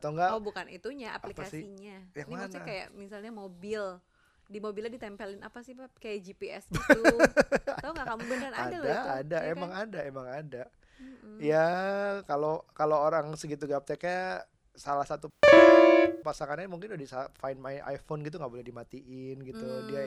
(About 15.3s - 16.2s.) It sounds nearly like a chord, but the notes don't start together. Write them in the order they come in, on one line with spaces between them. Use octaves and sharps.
D5 C#5 E4 F4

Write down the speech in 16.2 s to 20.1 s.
pasangannya mungkin udah di find my iPhone gitu nggak boleh dimatiin gitu. Dia